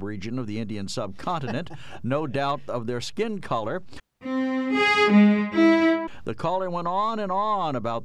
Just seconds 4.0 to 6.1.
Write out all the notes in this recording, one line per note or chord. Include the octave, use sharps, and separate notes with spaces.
C4
G#4
G#3
E4